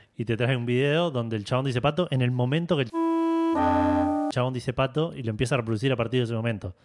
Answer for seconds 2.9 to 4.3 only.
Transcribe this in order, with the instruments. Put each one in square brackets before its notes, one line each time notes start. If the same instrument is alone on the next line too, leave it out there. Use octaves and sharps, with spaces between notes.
[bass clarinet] E4
[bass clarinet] F2 [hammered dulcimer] D4 D#5 G5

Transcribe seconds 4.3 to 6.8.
chabón dice pato y lo empieza a reproducir a partir de ese momento.